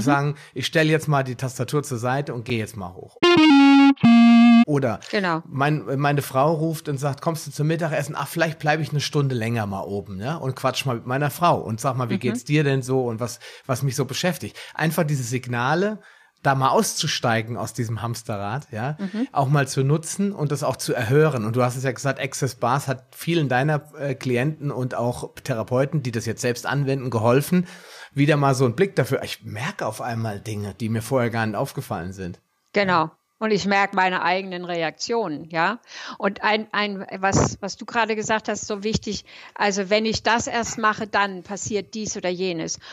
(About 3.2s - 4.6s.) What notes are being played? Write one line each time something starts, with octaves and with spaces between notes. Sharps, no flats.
F4
D#4
C#4
A#3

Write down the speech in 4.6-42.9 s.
Oder genau. mein, meine Frau ruft und sagt, kommst du zum Mittagessen? Ach, vielleicht bleibe ich eine Stunde länger mal oben, ne? Und quatsch mal mit meiner Frau und sag mal, wie mhm. geht's dir denn so und was was mich so beschäftigt. Einfach diese Signale da mal auszusteigen aus diesem Hamsterrad, ja, mhm. auch mal zu nutzen und das auch zu erhören. Und du hast es ja gesagt, Access Bars hat vielen deiner äh, Klienten und auch Therapeuten, die das jetzt selbst anwenden, geholfen. Wieder mal so ein Blick dafür. Ich merke auf einmal Dinge, die mir vorher gar nicht aufgefallen sind. Genau. Und ich merke meine eigenen Reaktionen, ja. Und ein, ein, was, was du gerade gesagt hast, so wichtig. Also wenn ich das erst mache, dann passiert dies oder jenes.